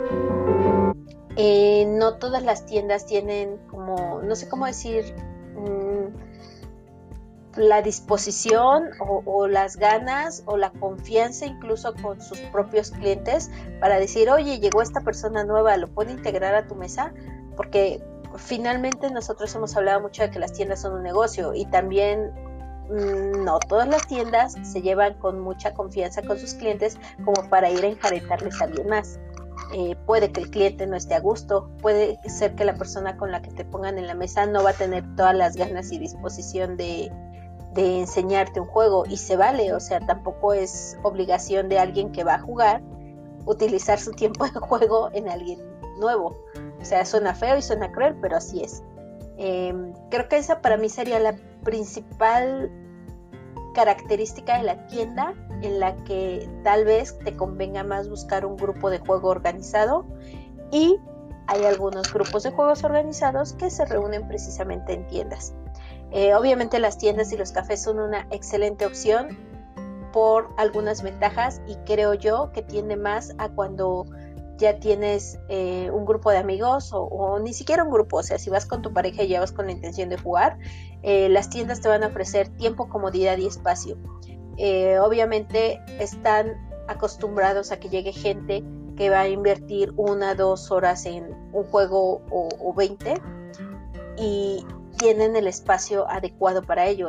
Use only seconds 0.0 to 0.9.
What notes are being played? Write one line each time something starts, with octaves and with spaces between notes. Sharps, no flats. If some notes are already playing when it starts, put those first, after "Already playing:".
Already playing: C4 B4
F#2
F#2
G3 A4
G2 C5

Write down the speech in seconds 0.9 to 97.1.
eh, no todas las tiendas tienen como, no sé cómo decir, la disposición o, las ganas o la confianza incluso con sus propios clientes para decir, oye, llegó esta persona nueva, ¿lo puede integrar a tu mesa? Porque finalmente nosotros hemos hablado mucho de que las tiendas son un negocio y también mm, no todas las tiendas se llevan con mucha confianza con sus clientes como para ir a enjaretarles a alguien más. Eh, puede que el cliente no esté a gusto, puede ser que la persona con la que te pongan en la mesa no va a tener todas las ganas y disposición de, enseñarte un juego y se vale, o sea, tampoco es obligación de alguien que va a jugar utilizar su tiempo de juego en alguien nuevo. O sea, suena feo y suena cruel, pero así es. Em, creo que esa para mí sería la principal característica de la tienda en la que tal vez te convenga más buscar un grupo de juego organizado y hay algunos grupos de juegos organizados que se reúnen precisamente en tiendas. Eh, obviamente las tiendas y los cafés son una excelente opción por algunas ventajas y creo yo que tiende más a cuando ya tienes eh, un grupo de amigos o, ni siquiera un grupo, o sea, si vas con tu pareja y ya vas con la intención de jugar, eh, las tiendas te van a ofrecer tiempo, comodidad y espacio. Obviamente están acostumbrados a que llegue gente que va a invertir una, dos horas en un juego o, 20 y, tienen el espacio adecuado para ello.